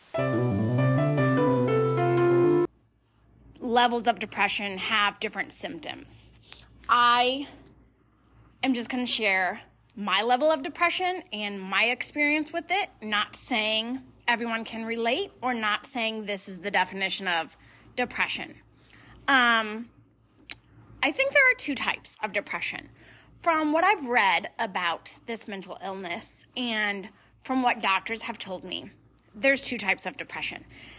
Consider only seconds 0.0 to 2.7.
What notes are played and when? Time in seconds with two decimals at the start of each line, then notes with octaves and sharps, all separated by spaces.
0.14 E5
0.18 C3 D5
0.33 A2
0.38 B2
0.51 G2
0.58 A2
0.69 B2
0.78 C3 D5
0.98 D3 E5
1.17 C3 D5
1.37 D3 B4
1.47 C3
1.57 B2
1.66 C3 A4
1.97 F4
2.17 F4
2.30 C3
2.44 D3